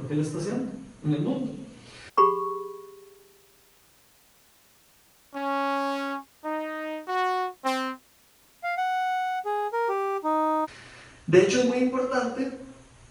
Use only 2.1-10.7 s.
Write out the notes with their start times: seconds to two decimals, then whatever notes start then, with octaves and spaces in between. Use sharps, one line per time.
2.17 G4 G#4 B5 C#6
5.35 C#4
6.45 D#4
7.08 F#4
7.65 C4
8.64 F5
8.77 F#5
9.45 G#4
9.73 A#4
9.89 G4
10.24 D#4